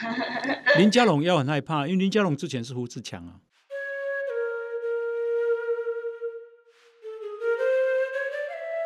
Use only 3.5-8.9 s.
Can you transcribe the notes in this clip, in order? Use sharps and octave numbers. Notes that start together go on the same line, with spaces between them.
C#5
C5
A#4
A#4
A4
G#4
A#4
C5
C#5
D5
F5
E5